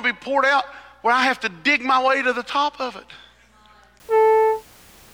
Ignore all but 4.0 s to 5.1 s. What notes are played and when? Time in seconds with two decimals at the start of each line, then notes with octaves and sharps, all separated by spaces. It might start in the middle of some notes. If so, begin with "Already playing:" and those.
4.10 A4